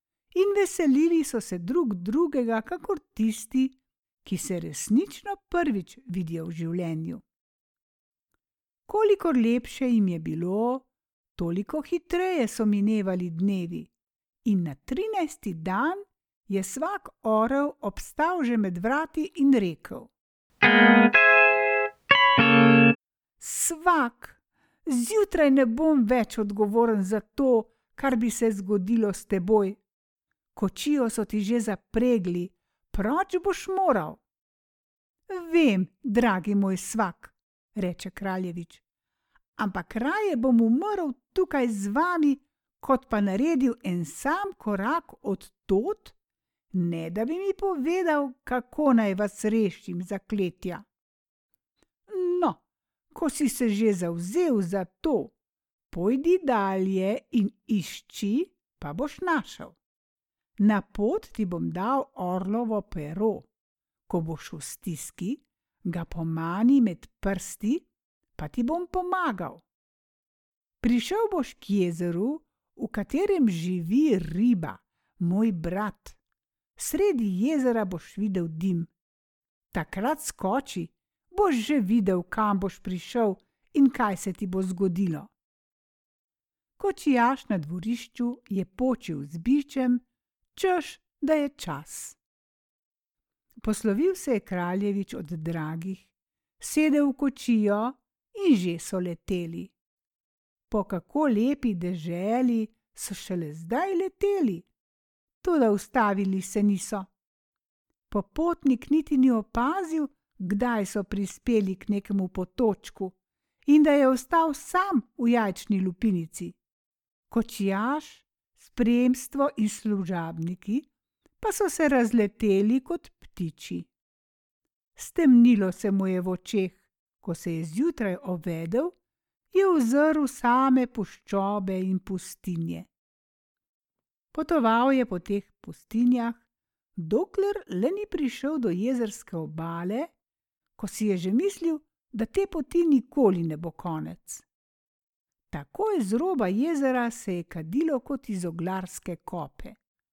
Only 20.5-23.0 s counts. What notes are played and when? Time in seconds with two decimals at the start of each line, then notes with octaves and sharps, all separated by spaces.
20.63 G#3 A#3 B3 G#4
21.14 G#4 C5 E5 G#5
22.11 C#5 B5
22.38 C#3 A#3 A4 C#5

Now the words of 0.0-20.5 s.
in veselili so se drug drugega, kakor tisti, ki se resnično prvič vidijo v življenju. Kolikor lepše jim je bilo, toliko hitreje so minevali dnevi, in na trinajsti dan je svak orel obstal že med vrati in rekel: